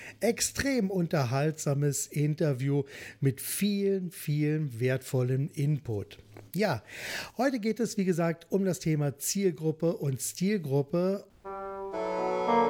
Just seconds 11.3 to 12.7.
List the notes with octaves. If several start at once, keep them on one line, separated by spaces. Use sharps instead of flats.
G3
F#3 E4 A4 B4
B2
D3 A#3